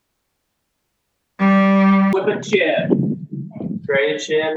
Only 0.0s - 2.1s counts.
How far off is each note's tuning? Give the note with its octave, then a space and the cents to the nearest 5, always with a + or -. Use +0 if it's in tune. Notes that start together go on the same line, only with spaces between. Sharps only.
G3 -10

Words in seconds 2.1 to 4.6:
with a chip. Creative chip.